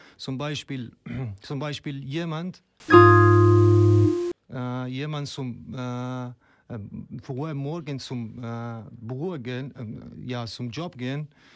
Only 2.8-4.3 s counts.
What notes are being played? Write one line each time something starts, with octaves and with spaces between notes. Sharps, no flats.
G#2 F4 D#6 G#6